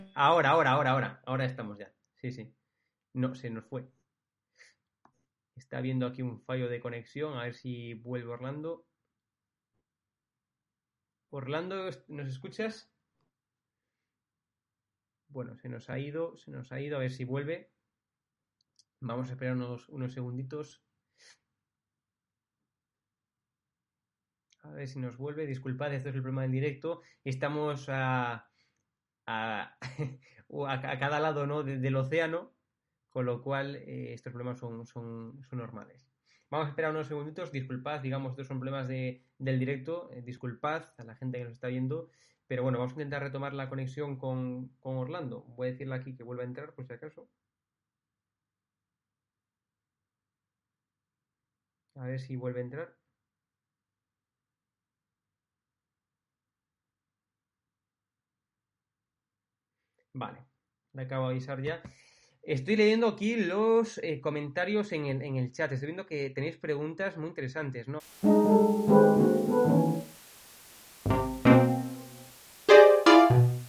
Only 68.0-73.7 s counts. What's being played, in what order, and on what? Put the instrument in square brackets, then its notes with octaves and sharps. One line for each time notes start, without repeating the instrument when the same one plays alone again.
[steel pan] G3 G#3 D4 D#4
G3 G#3 A4
D#3 G#3 A3 C4 G4 B4
D3 A#3 C4 F#4
B3 A4 B4
D#3 E3 A3 A#3 C#4
[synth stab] G#1 C3
B2 A#3 C4
G4 G#4 C5 D5 D#5
E4 F4 G#4 D5 F5
B2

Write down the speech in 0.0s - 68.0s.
Ahora, ahora, ahora, ahora. Ahora estamos ya. Sí, sí. No, se nos fue. Está viendo aquí un fallo de conexión. A ver si vuelve Orlando. Orlando, ¿nos escuchas? Bueno, se nos ha ido, se nos ha ido. A ver si vuelve. Vamos a esperar unos, segunditos. A ver si nos vuelve. Disculpad, esto es el problema del directo. Estamos a, a, a cada lado ¿no? del océano, con lo cual eh, estos problemas son, son, son, normales. Vamos a esperar unos segunditos. Disculpad, digamos, estos son problemas de, del directo. Eh, disculpad a la gente que nos está viendo. Pero bueno, vamos a intentar retomar la conexión con, con Orlando. Voy a decirle aquí que vuelva a entrar, por si acaso. A ver si vuelve a entrar. Vale, le acabo de avisar ya. Estoy leyendo aquí los eh, comentarios en el, en el, chat. Estoy viendo que tenéis preguntas muy interesantes, ¿no?